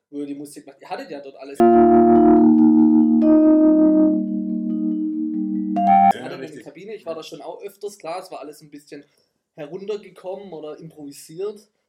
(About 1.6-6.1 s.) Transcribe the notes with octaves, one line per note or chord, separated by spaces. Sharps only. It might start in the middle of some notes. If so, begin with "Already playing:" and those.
Already playing: A#3 F4 F5
D#4
A#3
D#4
A#3
D#4
A#3
D#4
D#4 F4 D#5
C4
G3
G3
A#3
D#4
A#3
D#4
D#4
A#3
G3
G3
G3 F5
G5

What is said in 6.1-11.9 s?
Ja, ihr hattet eine richtig. Kabine. Ich war da schon auch öfters, klar, es war alles ein bisschen heruntergekommen oder improvisiert.